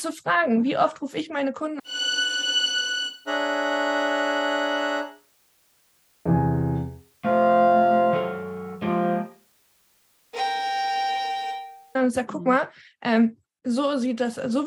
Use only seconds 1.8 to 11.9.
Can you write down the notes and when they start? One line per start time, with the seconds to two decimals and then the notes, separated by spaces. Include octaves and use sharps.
1.91 F#6
3.27 D4 G#4 C#5 E5 A#5 F#6
6.25 E2 C3 G#5
7.24 C3 F3 A3 F5
8.13 F#3 A4 A#4
8.82 F3 G#3 A#3 G4
10.34 A#4 G5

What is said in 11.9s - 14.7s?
an und sage, guck mhm. mal, ähm, so sieht das, so